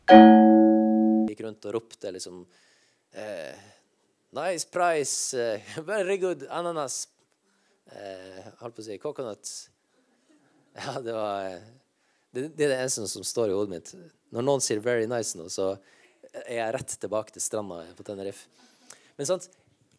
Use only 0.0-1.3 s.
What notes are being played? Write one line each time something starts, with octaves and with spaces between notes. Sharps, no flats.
A3 E4 C#5 F#5 G#6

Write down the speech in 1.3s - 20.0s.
gikk rundt og ropte liksom eh, Nice price, uh, very good ananas. Eh, holdt på å si coconut. Ja, det var eh, det, det, er det eneste som står i hodet mitt. Når noen sier 'very nice' nå, så er jeg rett tilbake til stranda på Tenerife. Men sant,